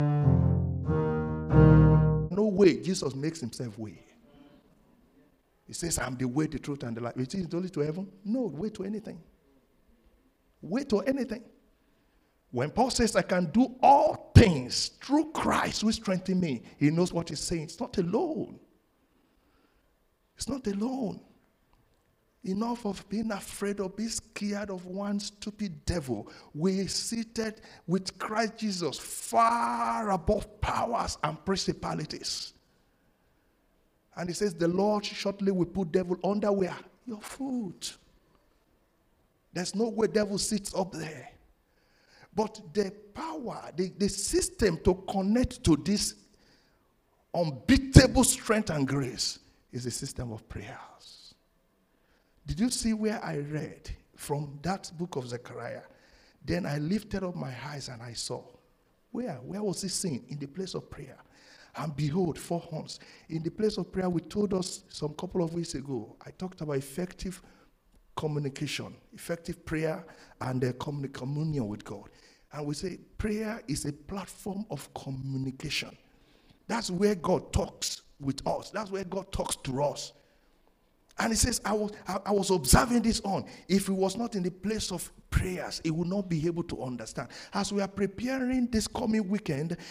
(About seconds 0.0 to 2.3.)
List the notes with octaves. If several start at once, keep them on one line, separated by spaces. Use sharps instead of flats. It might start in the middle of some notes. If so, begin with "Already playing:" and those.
Already playing: D3
F2 C3
D#2 D#3
C2 A#2 D#3